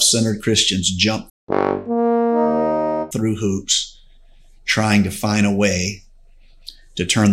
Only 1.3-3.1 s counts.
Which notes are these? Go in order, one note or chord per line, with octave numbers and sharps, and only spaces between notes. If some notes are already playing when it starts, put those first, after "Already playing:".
G1
A#3
D#2 D#4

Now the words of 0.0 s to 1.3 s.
centered Christians jump